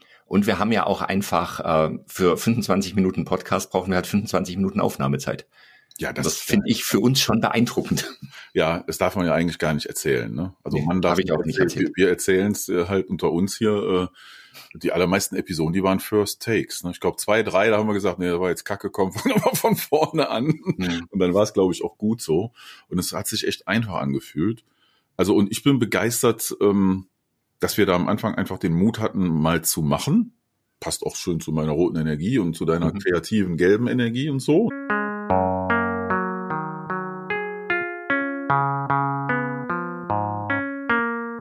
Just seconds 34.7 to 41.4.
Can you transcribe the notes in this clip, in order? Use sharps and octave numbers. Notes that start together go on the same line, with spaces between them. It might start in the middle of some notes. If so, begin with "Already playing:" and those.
Already playing: C#4
G#3
F#2
A#3
F#3
D#3
F#3
G#4
F4
C#4
C#3
C#3
B3
F3
G#2
C#4
A#3